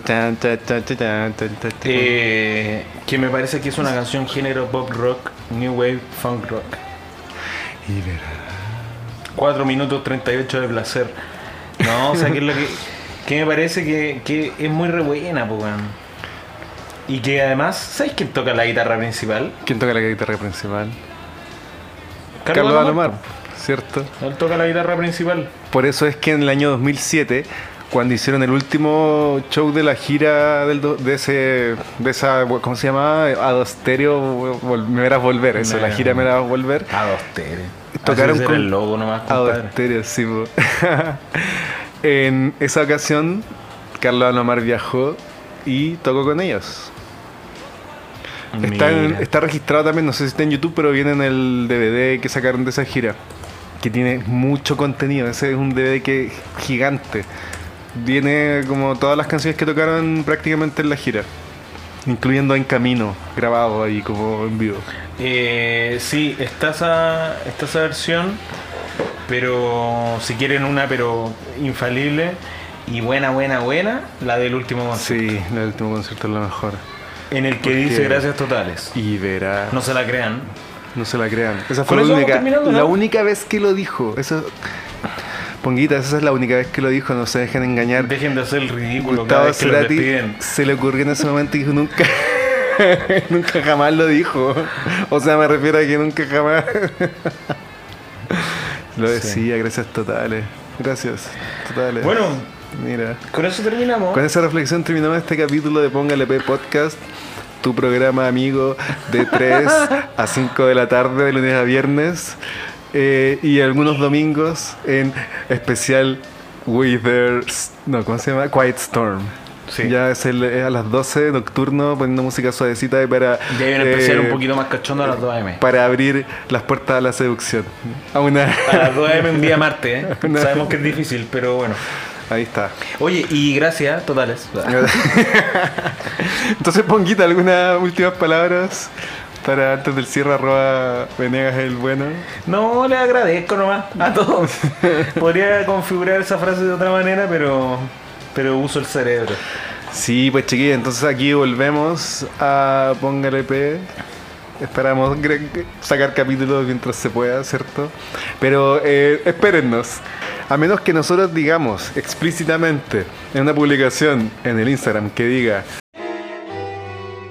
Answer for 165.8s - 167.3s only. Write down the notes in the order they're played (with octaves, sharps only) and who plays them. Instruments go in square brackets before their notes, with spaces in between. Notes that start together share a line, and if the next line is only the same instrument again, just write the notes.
[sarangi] G#3 [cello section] E4 F4 A#4
[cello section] G2 G3 B4 [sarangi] G4
[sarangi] F#4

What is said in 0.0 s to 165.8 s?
Chan, chan, chan. Eh, que me parece que es una canción género pop rock, new wave, funk rock. Y verá. 4 minutos 38 de placer. No, o sea, que es lo que, que me parece que, que es muy re buena, pues. Y que además, ¿sabes quién toca la guitarra principal? ¿Quién toca la guitarra principal? Carlos Alomar, ¿cierto? Él toca la guitarra principal. Por eso es que en el año 2007, cuando hicieron el último show de la gira del do- de ese de esa ¿cómo se llama? Adosterio me verás volver, eso, la gira me verás volver. A dos tere. Tocaron Así con- el logo nomás, compadre. Adosterio, sí. en esa ocasión Carlos Alomar viajó y tocó con ellos. Está, en- está registrado también, no sé si está en YouTube, pero viene en el DVD que sacaron de esa gira. Que tiene mucho contenido. Ese es un DVD que es gigante. Viene como todas las canciones que tocaron prácticamente en la gira. Incluyendo En Camino, grabado ahí como en vivo. Eh, sí, está esa, está esa versión, pero si quieren una, pero infalible y buena, buena, buena, la del último concierto. Sí, el último concierto es lo mejor. En el que Porque- dice gracias totales. Y verá. No se la crean. No se la crean. Esa fue la única, la única vez que lo dijo. Eso, Ponguita, esa es la única vez que lo dijo. No se dejen engañar. Dejen de hacer el ridículo cada vez que Cerati se le ocurrió en ese momento y dijo nunca. nunca jamás lo dijo. O sea, me refiero a que nunca jamás. lo Sí. decía, gracias totales. Gracias, totales. Bueno. mira. Con eso terminamos. Con esa reflexión terminamos este capítulo de Póngale P Podcast, tu programa amigo de 3 a 5 de la tarde, de lunes a viernes, eh, y algunos domingos en especial Withers, no, ¿cómo se llama? Quiet Storm. Sí. Ya es, el- es a las 12 nocturno poniendo música suavecita y para, Ya hay un especial eh, un poquito más cachondo a las 2 am. para abrir las puertas a la seducción. A una... A las 2 am un día martes, ¿eh? Una- Sabemos que es difícil, pero bueno. Ahí está. Oye, y gracias, totales. Entonces, Ponguita, ¿algunas últimas palabras para antes del cierre arroba Venegas el bueno? No, le agradezco nomás a todos. Podría configurar esa frase de otra manera, pero, pero uso el cerebro. Sí, pues chiquillos, entonces aquí volvemos a Póngale P. Esperamos sacar capítulos mientras se pueda, ¿cierto? Pero eh, espérennos. A menos que nosotros digamos explícitamente en una publicación en el Instagram que diga